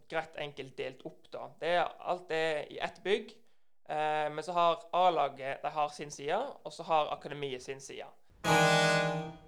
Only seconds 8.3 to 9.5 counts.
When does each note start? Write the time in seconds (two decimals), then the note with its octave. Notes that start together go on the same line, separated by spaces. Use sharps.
8.45 D#3 E3 G#3 D4